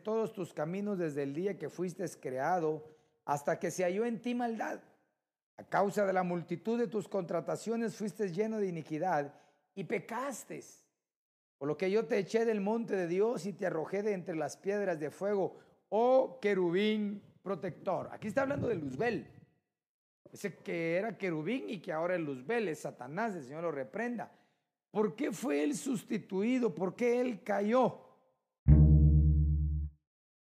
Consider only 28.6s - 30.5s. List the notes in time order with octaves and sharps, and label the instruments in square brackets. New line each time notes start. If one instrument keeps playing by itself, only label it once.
[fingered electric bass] D2 D#3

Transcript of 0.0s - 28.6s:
todos tus caminos desde el día que fuiste creado hasta que se halló en ti maldad. A causa de la multitud de tus contrataciones fuiste lleno de iniquidad y pecaste. Por lo que yo te eché del monte de Dios y te arrojé de entre las piedras de fuego, oh querubín protector. Aquí está hablando de Luzbel. Ese que era querubín y que ahora es Luzbel, es Satanás, el Señor lo reprenda. ¿Por qué fue él sustituido? ¿Por qué él cayó?